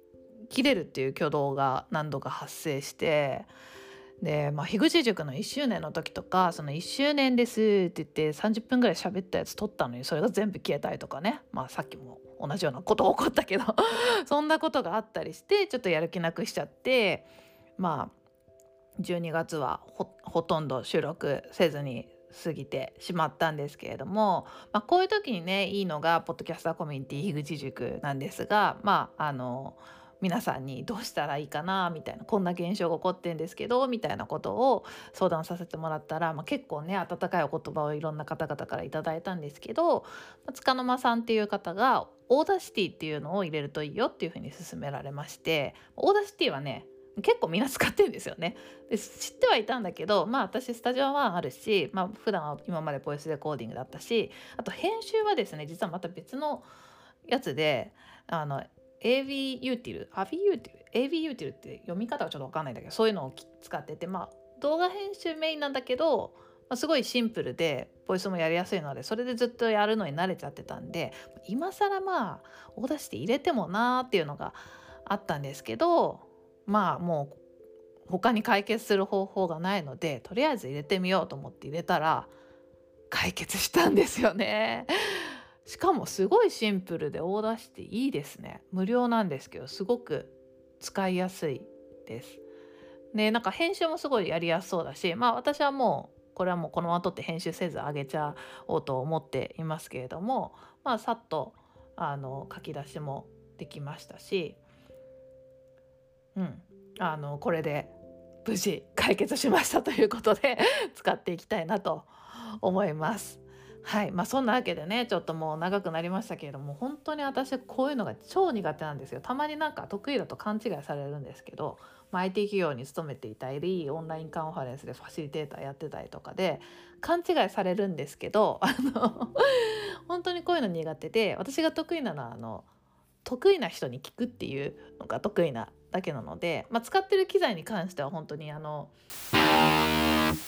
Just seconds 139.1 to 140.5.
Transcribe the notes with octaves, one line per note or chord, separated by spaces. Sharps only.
D#2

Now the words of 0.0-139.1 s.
切れるっていう挙動が何度か発生して で、まあ、樋口塾の1周年の時とかその1周年ですって言って30分ぐらい喋ったやつ撮ったのにそれが全部消えたりとかね、まあ、さっきも同じようなこと起こったけど そんなことがあったりしてちょっとやる気なくしちゃってまあ 12月は ほとんど収録せずに過ぎてしまったんですけれども、まあ、こういう時にねいいのがポッドキャスターコミュニティ樋口塾なんですがまああの皆さんにどうしたらいいかなみたいなこんな現象が起こってんですけどみたいなことを相談させてもらったら、まあ、結構ね温かいお言葉をいろんな方々から頂いたんですけど 束の間さんっていう方が Audacity っていうのを入れるといいよっていうふうに勧められまして Audacity はね 結構みんな使ってるんですよね。で知ってはいたんだけどまあ私 Studio One あるし、まあ普段は今までボイスレコーディングだったしあと編集はですね実はまた別の やつであの AV ユーティル AV ユーティル AV ユーティルって読み方はちょっと分かんないんだけどそういうのを使っててまあ動画編集メインなんだけど、まあ、すごいシンプルでボイスもやりやすいのでそれでずっとやるのに慣れちゃってたんで今更まあオーダーして入れてもなーっていうのがあったんですけどまあもう他に解決する方法がないのでとりあえず入れてみようと思って入れたら解決したんですよね。しかもすごいシンプルでオーダーしていいですね。無料なんですけどすごく使いやすいです。でなんか編集もすごいやりやすそうだしまあ私はもうこれはもうこのまま撮って編集せず上げちゃおうと思っていますけれどもまあさっとあの書き出しもできましたしうん、あのこれで無事解決しましたということで使っていきたいなと思います。はい。まあ、そんなわけでねちょっともう長くなりましたけれども本当に私こういうのが超苦手なんですよ。たまになんか得意だと勘違いされるんですけど、まあ、IT 企業に勤めていたりオンラインカンファレンスでファシリテーターやってたりとかで 勘違いされるんですけど あの本当にこういうの苦手で私が得意なのはあの得意な人に聞くっていうのが得意なだけなので、まあ、使ってる機材に関しては本当にあの